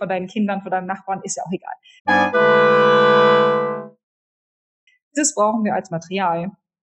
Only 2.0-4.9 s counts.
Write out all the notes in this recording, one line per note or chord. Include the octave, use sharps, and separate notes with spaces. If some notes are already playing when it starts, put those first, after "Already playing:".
G#2 G3 B3 D4 D5 G#5
D3 G#3 A3 E4 G4 B4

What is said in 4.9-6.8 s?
Das brauchen wir als Material.